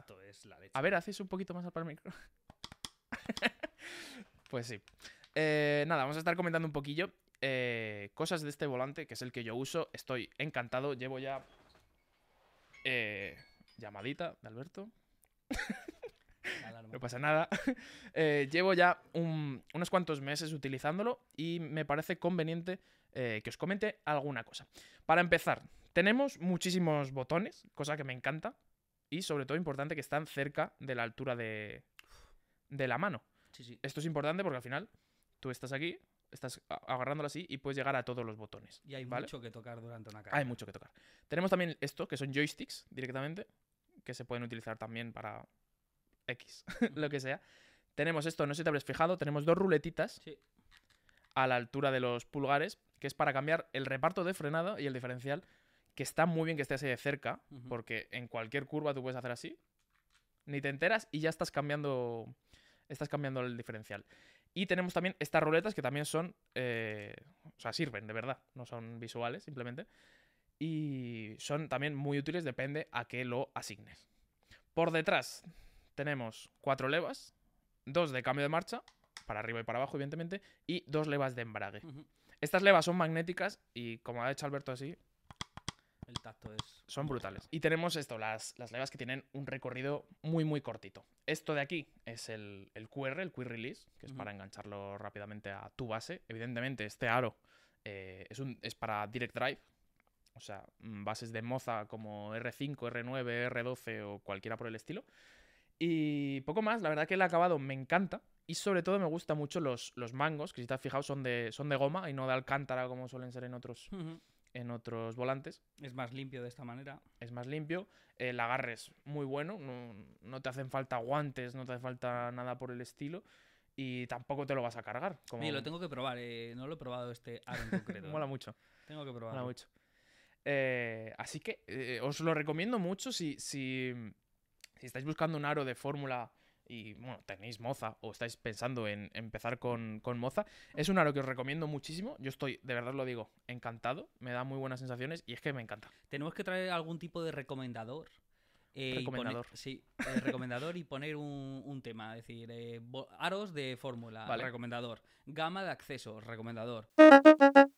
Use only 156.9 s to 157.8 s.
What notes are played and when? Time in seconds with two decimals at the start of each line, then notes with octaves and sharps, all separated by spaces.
156.99 D#4
157.11 C#4
157.25 D#4
157.41 C#4
157.56 C#4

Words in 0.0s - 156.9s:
tacto es la leche. A ver, haces un poquito más para el micro. pues sí. Eh, nada, vamos a estar comentando un poquillo eh, cosas de este volante, que es el que yo uso. Estoy encantado. Llevo ya eh, llamadita de Alberto. No pasa nada. Eh, llevo ya un- unos cuantos meses utilizándolo y me parece conveniente eh, que os comente alguna cosa. Para empezar, tenemos muchísimos botones, cosa que me encanta. Y sobre todo importante que están cerca de la altura de, de la mano. Sí, sí. Esto es importante porque al final tú estás aquí, estás agarrándolo así y puedes llegar a todos los botones. Y hay ¿vale? mucho que tocar durante una carga. Hay mucho que tocar. Tenemos también esto, que son joysticks directamente, que se pueden utilizar también para X, lo que sea. Tenemos esto, no sé si te habrás fijado, tenemos dos ruletitas Sí. a la altura de los pulgares que es para cambiar el reparto de frenada y el diferencial, que está muy bien que esté así de cerca, porque en cualquier curva tú puedes hacer así, ni te enteras y ya estás cambiando, estás cambiando el diferencial. Y tenemos también estas ruletas que también son, eh, o sea, sirven de verdad, no son visuales simplemente. Y son también muy útiles, depende a qué lo asignes. Por detrás tenemos cuatro levas, dos de cambio de marcha, para arriba y para abajo, evidentemente, y dos levas de embrague. Estas levas son magnéticas y, como ha hecho Alberto así, El tacto es. son brutales. Y tenemos esto, las, las levas que tienen un recorrido muy, muy cortito. Esto de aquí es el, el QR, el Quick Release, que es para engancharlo rápidamente a tu base. Evidentemente, este aro eh, es, un, es para Direct Drive. O sea, mm, bases de Moza como R5, R9, R12 o cualquiera por el estilo. Y poco más, la verdad que el acabado me encanta. Y sobre todo me gustan mucho los, los mangos, que si te has fijado son de, son de goma y no de alcántara como suelen ser en otros. En otros volantes Es más limpio de esta manera. es más limpio. El agarre es muy bueno. No, no te hacen falta guantes, no te hace falta nada por el estilo. Y tampoco te lo vas a cargar. Como... Oye, lo tengo que probar. eh, No lo he probado este aro en concreto. Mola mucho. Tengo que Mola probarlo. mucho. Eh, así que eh, os lo recomiendo mucho si, si, si estáis buscando un aro de fórmula y bueno, tenéis moza o estáis pensando en empezar con, con moza. Es un aro que os recomiendo muchísimo. Yo estoy, de verdad lo digo, encantado. Me da muy buenas sensaciones y es que me encanta. Tenemos que traer algún tipo de recomendador. eh, y poner- Recomendador. sí, eh, recomendador y poner un, un tema. Es decir, eh, aros de fórmula, Vale. recomendador. Gama de accesos, recomendador.